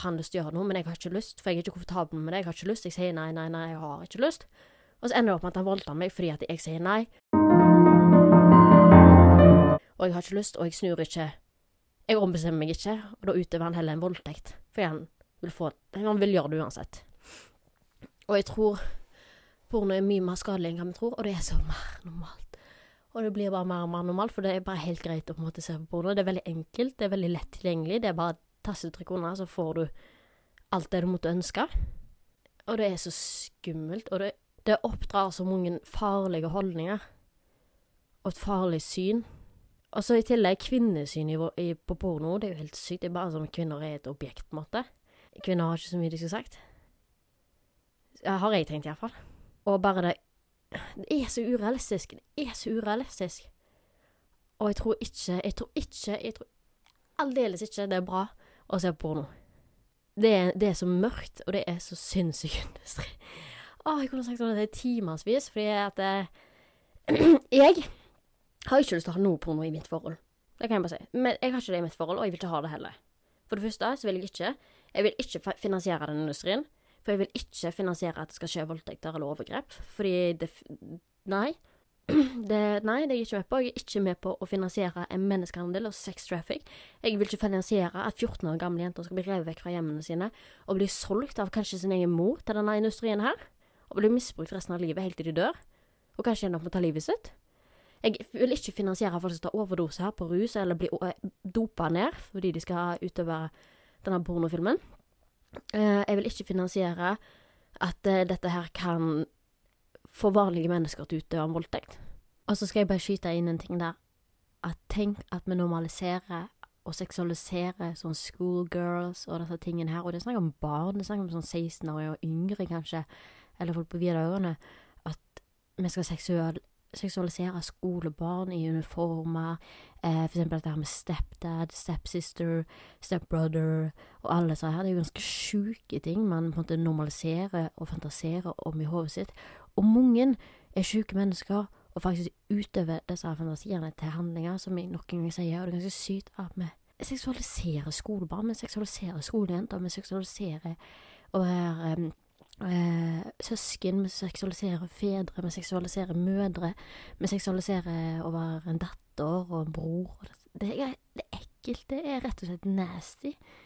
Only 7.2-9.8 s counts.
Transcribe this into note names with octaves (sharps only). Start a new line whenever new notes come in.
G#2 D#4
F3 F4
D#4
G#2
D#4
F3
G#2 D4
F3 D#4
G#2 D#4
F3 D4
F2 D#4
F2
F4
F3
D5
D#5
D3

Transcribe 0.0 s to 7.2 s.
han lyst til å gjøre noe, men jeg har ikke lyst, for jeg er ikke komfortabel med det, jeg har ikke lyst. Jeg sier nei, nei, nei, jeg har ikke lyst. Og så ender det opp med at han voldtar meg fordi at jeg sier nei,